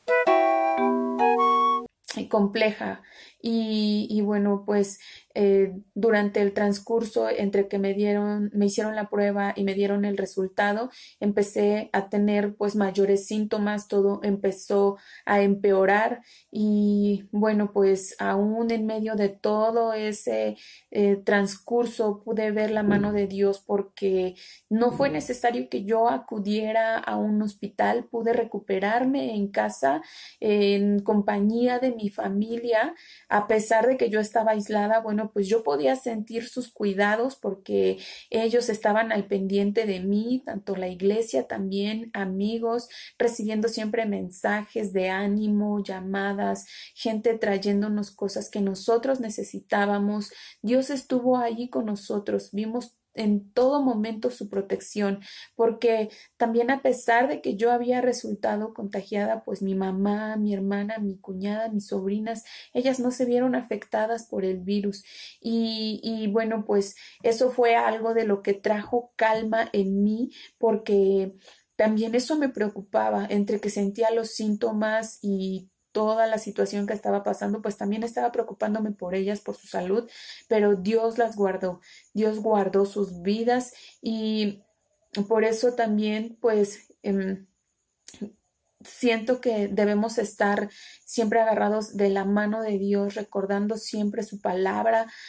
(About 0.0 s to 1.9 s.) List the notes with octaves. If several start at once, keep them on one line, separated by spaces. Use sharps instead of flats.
B4 E5
E4 F#4 C#5 G5
B3 G4 B5
A#4 F#5 G#5 A#5
C#6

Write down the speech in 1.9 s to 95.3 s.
compleja y, bueno pues eh, durante el transcurso entre que me dieron, me hicieron la prueba y me dieron el resultado, empecé a tener pues mayores síntomas, todo empezó a empeorar y bueno pues aún en medio de todo ese eh, transcurso pude ver la mano de Dios porque no fue necesario que yo acudiera a un hospital, pude recuperarme en casa en compañía de mi familia, a pesar de que yo estaba aislada, bueno pues yo podía sentir sus cuidados porque ellos estaban al pendiente de mí, tanto la iglesia también, amigos, recibiendo siempre mensajes de ánimo, llamadas, gente trayéndonos cosas que nosotros necesitábamos. Dios estuvo allí con nosotros, vimos en todo momento su protección, porque también a pesar de que yo había resultado contagiada, pues mi mamá, mi hermana, mi cuñada, mis sobrinas, ellas no se vieron afectadas por el virus. Y, y bueno, pues eso fue algo de lo que trajo calma en mí, porque también eso me preocupaba, entre que sentía los síntomas y toda la situación que estaba pasando, pues también estaba preocupándome por ellas, por su salud, pero Dios las guardó, Dios guardó sus vidas y por eso también, pues, em, siento que debemos estar siempre agarrados de la mano de Dios, recordando siempre su palabra,